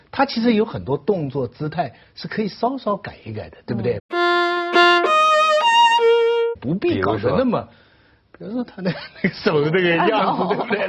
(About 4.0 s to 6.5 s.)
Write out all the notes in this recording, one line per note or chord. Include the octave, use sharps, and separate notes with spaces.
F4
F4
D#5
A#5
A#4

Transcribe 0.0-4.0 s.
他其实有很多动作姿态是可以稍稍改一改的，对不对？